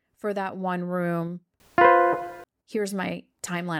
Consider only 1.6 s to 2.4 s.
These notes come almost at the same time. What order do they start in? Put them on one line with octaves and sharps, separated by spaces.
F4 B4 C5